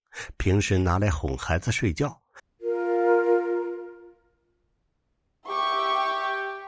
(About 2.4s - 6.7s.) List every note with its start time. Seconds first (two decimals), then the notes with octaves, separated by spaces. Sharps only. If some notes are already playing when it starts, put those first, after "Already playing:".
2.61 F4 A#4
5.48 G4 E5 C#6